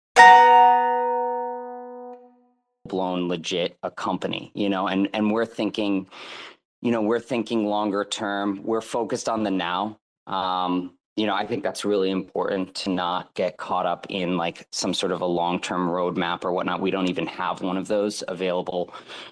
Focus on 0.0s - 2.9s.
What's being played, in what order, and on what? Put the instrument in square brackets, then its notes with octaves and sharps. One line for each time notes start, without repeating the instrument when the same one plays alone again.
[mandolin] B3 F#5 A#5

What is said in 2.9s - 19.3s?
blown legit a company, you know, and and we're thinking, you know, we're thinking longer term. We're focused on the now. Um, you know, I think that's really important to not get caught up in like some sort of a long term roadmap or whatnot. We don't even have one of those available